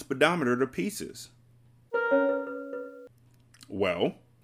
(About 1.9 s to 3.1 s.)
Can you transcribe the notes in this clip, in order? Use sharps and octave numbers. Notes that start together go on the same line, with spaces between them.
A#4 B4
C#4 C#5
B4
B4
B4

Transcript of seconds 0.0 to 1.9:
speedometer to pieces?